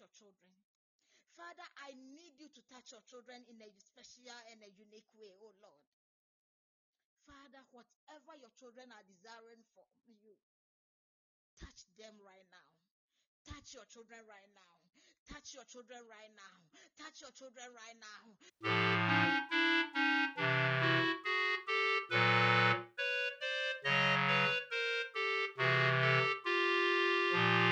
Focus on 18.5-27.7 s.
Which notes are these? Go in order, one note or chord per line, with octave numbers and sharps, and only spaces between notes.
A2 F3 G4 A4
C#4 D#4
D4 E4
C#4 D#4
C3 E3 D4
E4 F#4
F#4 G#4
G4 A4
A#2 F#3 A4 B4
B4 C#5
C5 D5
C#3 F#3 C#5 D#5
B4 C#5
A#4 C5
G4 A4
C3 E3 F#4 G#4
G4 A4
F4 G4
A#2 F3